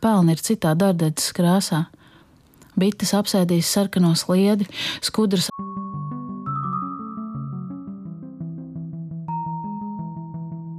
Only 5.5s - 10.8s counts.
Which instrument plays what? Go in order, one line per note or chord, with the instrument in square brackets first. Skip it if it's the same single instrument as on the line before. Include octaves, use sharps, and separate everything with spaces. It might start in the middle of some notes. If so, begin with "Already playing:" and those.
Already playing: [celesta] C#6
[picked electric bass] G3
G3
D3
B3
G3
[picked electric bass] C#3 [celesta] E6
[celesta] D#6
[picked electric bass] F#3 [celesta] D6
[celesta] D#6
[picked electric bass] C#4
A3
A3
C#3
F#3
C#4
G3
E3
C4
E3
C4
E3
E3
E3
[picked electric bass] E3 [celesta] A#5
[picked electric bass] E3
G#3
G#3
E3
E3
E3
E3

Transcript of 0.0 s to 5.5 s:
pelna ir citā darbdedzes krāsā. Bites apsēdīs sarkano sliedi, skudras